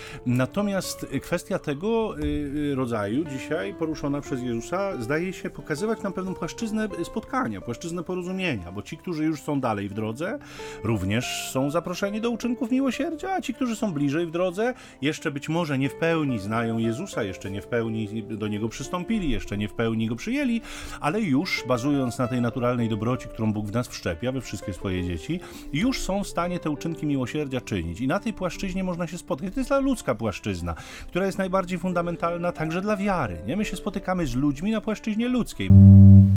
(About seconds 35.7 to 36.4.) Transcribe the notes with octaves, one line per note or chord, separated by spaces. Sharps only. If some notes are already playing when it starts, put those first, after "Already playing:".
Already playing: G2